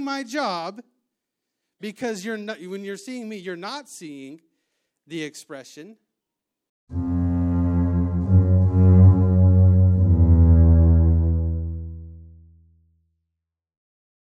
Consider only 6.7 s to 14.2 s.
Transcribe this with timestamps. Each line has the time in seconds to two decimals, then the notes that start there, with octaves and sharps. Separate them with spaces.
6.93 F2
8.23 F#2
8.67 F#2
9.10 F#2
9.96 E2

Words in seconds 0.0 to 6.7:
my job because you're not, when you're seeing me, you're not seeing the expression,